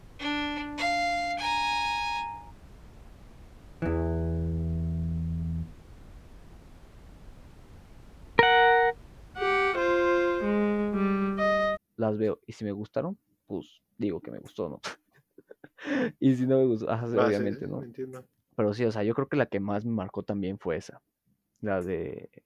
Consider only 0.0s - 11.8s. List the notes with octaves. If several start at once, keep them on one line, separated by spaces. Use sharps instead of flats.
D4
F5
G#5 A#5
E2 E3
A#4 F#5
G4 F#5
F4 C5
G#3
G3
D#5